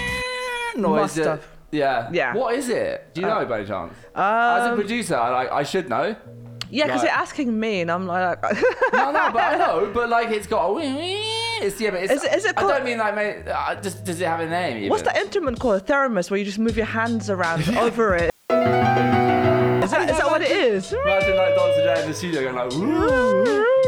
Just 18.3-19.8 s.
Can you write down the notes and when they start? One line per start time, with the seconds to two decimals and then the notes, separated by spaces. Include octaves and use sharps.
18.50 B3 E5
18.61 F5
18.65 B2
18.73 F#5
18.82 B2 G5
18.97 B3 G5
19.12 B2 F#5
19.28 B1 F#5
19.43 B1 E5
19.59 B2